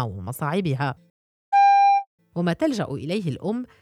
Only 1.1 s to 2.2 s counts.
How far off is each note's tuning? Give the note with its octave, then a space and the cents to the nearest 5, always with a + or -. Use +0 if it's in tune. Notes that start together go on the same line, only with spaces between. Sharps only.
G5 +30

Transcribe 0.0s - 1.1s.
ومصاعبها